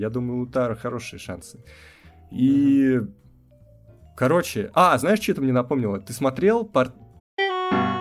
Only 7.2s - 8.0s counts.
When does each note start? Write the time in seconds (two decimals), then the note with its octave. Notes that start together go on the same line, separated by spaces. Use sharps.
7.38 G4
7.49 F#4
7.71 G2 B2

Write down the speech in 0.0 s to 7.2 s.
Я думаю, у Тара хорошие шансы. И... Mm-hmm. Короче... А, знаешь, что это мне напомнило? Ты смотрел пор...